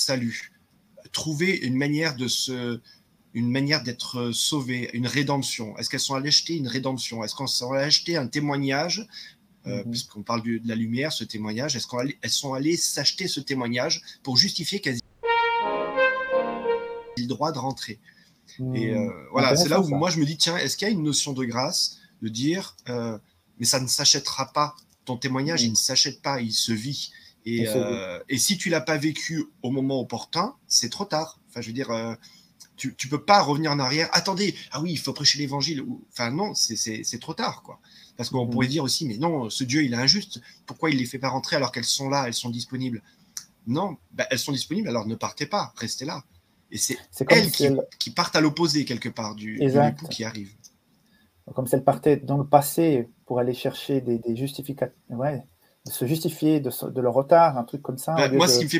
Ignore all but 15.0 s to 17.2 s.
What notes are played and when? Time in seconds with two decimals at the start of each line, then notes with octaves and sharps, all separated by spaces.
15.24 A#4
15.60 F2 E3 G#3 C#4
15.94 C5
16.29 G2 E3 A#3 C5
16.64 A#4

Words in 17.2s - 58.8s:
aient le droit de rentrer? Et euh, voilà, c'est là où moi je me dis, tiens, est-ce qu'il y a une notion de grâce de dire, euh, mais ça ne s'achètera pas, ton témoignage, il ne s'achète pas, il se vit. Et, et si tu l'as pas vécu au moment opportun, c'est trop tard. Enfin, je veux dire, tu, tu peux pas revenir en arrière. Attendez, ah oui, il faut prêcher l'évangile. Enfin, non, c'est trop tard, quoi. Parce qu'on pourrait mhm. dire aussi, mais non, ce Dieu, il est injuste. Pourquoi il les fait pas rentrer alors qu'elles sont là, elles sont disponibles? Non, bah, elles sont disponibles, alors ne partez pas, restez là. Et c'est elles qui, partent à l'opposé, quelque part, du, époux qui arrive. Comme si elles partaient dans le passé pour aller chercher des, des justificateurs. Ouais, se justifier de, de, leur retard, un truc comme ça. Bah, moi, ce qui me fait